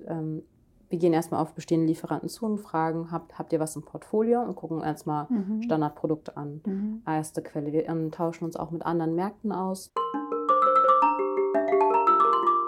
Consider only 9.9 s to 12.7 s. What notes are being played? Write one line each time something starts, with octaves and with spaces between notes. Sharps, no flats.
A#4 C6
D4
A#4
C5 D6
C5 E6
E6
C5 D6
D4 A#5
G4
G4
D4 E5
G4 F5
A5
A#4 A#5
F4 E6
A#4 D6
C6
F4 D6